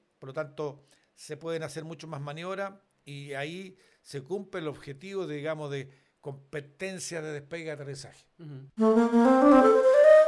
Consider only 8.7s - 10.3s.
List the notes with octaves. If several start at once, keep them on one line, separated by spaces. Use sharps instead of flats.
A3
A#3
A#3
C4
D4
C4
A4
C5
C5
D5
D#5